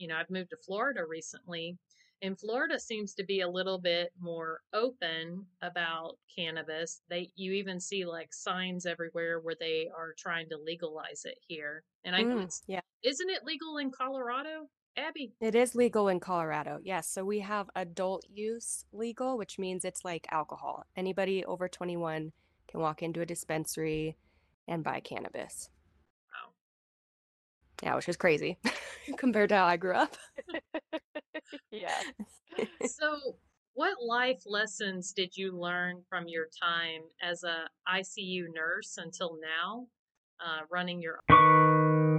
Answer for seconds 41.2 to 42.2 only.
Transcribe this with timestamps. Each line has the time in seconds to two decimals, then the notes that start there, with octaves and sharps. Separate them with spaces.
41.30 D#3 B4 C#6 D6